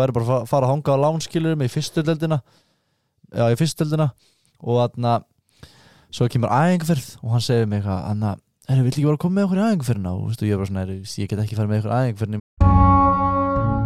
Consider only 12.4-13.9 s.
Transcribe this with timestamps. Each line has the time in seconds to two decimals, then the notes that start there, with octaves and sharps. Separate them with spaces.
12.61 F#2 C#4
13.09 C#4
13.56 A2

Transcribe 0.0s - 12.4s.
ég væri bara að fa- fara að hanga á lánskilur með í fyrstu deildina. Já, í fyrstu deildina. Og þarna svo kemur æfingarferð og hann segir mig eitthvað er vill ekki bara koma með okkur í æfingarferðina? Og veistu, ég er bara svona, "Heyrðu, ég get ekki fara með okkur í æfingarferðina